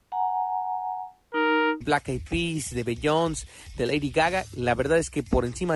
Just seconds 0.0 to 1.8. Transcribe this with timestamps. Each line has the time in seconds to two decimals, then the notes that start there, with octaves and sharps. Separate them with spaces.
0.12 F#5 G#5 A#5
1.34 D#4 A#4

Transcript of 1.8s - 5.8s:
Black Eyed Peas, de Beyoncé, de Lady Gaga? La verdad es que por encima